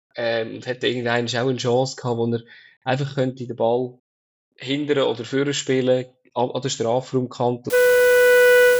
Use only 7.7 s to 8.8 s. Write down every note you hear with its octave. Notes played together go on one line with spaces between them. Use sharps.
B4